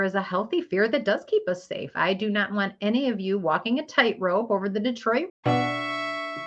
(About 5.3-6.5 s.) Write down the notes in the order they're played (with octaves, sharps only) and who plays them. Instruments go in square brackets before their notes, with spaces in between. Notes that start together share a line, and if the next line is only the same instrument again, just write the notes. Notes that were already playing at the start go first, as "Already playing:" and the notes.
[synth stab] B2 [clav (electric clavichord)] D4 F#5 [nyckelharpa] E5 C#6